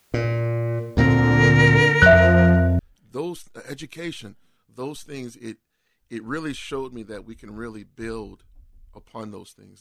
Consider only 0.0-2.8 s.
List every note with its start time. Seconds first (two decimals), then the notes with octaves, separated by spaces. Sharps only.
0.14 A#2
0.97 D2 A#2 D3 C4 A#4
2.02 F2 F3 E5 F#6